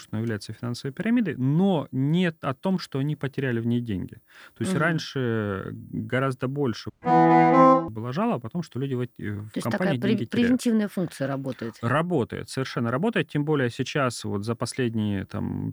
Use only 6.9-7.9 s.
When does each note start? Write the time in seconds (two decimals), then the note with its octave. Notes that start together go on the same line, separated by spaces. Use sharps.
7.05 E3 B3
7.29 B3
7.52 C4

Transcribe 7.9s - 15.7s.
было жалоб о том, что люди в, в То есть компании такая пре- деньги теряют. превентивная функция работает. Работает, совершенно работает. Тем более сейчас, вот за последние там,